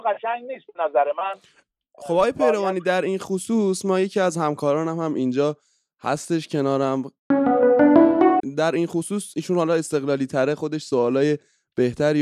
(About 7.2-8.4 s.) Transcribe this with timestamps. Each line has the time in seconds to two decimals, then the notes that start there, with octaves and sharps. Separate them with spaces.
7.30 C#4
7.46 B3
7.63 B3
7.79 D4
7.96 E4
8.21 F#4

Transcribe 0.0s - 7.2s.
قشنگ نیست به نظر من. خب آقای پیروانی در این خصوص ما یکی از همکارانم هم اینجا هستش کنارم.